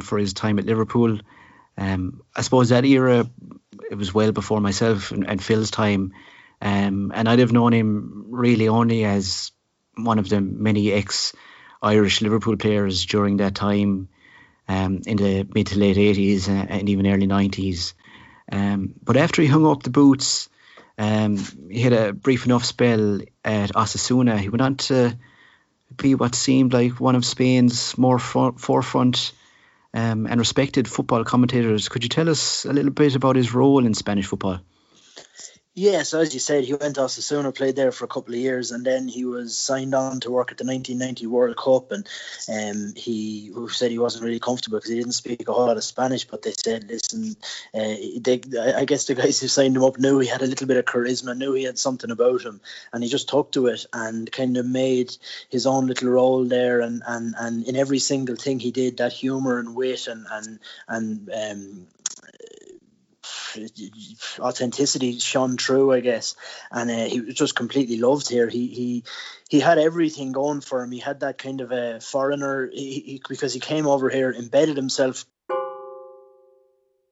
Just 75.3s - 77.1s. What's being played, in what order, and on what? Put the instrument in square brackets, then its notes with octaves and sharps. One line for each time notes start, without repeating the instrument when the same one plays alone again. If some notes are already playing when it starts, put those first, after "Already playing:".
[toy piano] F#4 G4 C5 G#5 C6 D6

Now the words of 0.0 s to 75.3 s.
for his time at Liverpool. Um, I suppose that era, it was well before myself and, and Phil's time. Um, and I'd have known him really only as one of the many ex Irish Liverpool players during that time um, in the mid to late 80s and even early 90s. Um, but after he hung up the boots, um, he had a brief enough spell at Osasuna. He went on to be what seemed like one of Spain's more front, forefront um, and respected football commentators. Could you tell us a little bit about his role in Spanish football? Yeah, so as you said, he went to Osasuna, played there for a couple of years, and then he was signed on to work at the 1990 World Cup. And um, he said he wasn't really comfortable because he didn't speak a whole lot of Spanish. But they said, listen, uh, they, I guess the guys who signed him up knew he had a little bit of charisma, knew he had something about him, and he just took to it and kind of made his own little role there. And and, and in every single thing he did, that humour and wit and and and um, authenticity shone through, I guess, and uh, he was just completely loved here. He he he had everything going for him. He had that kind of a foreigner he, he, because he came over here, embedded himself